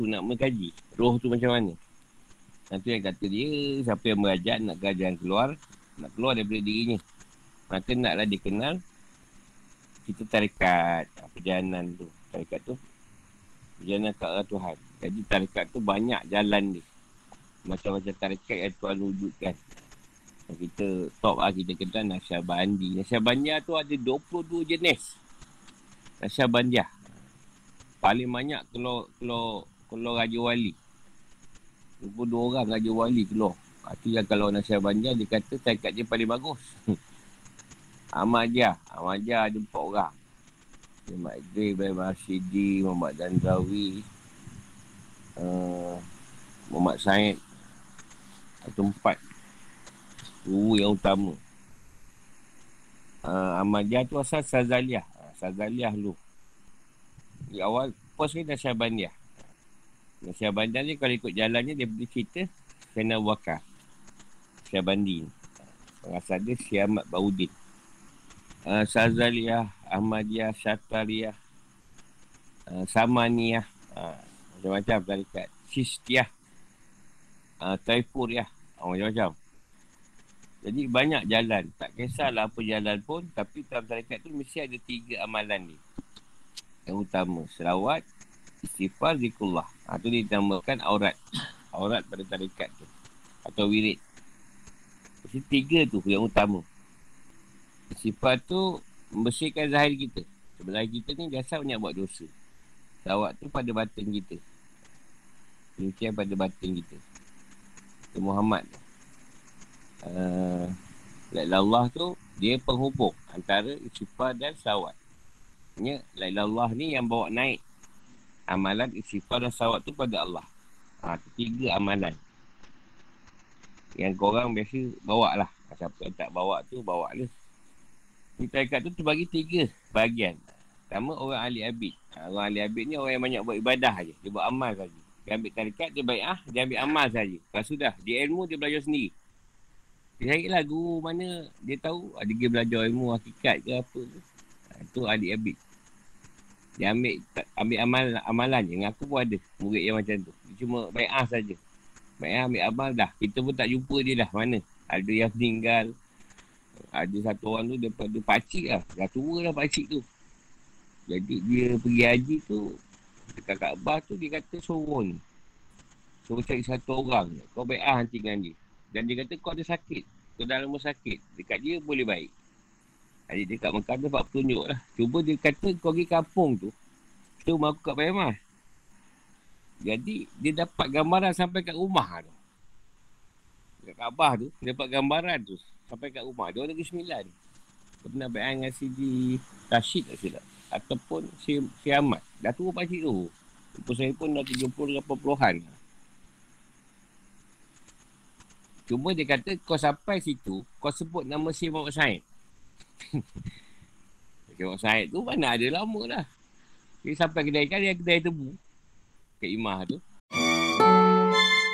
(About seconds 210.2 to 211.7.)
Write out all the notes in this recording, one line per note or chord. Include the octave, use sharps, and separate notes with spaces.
E2 C#6 D6
F#3 A4
C6 A6 C7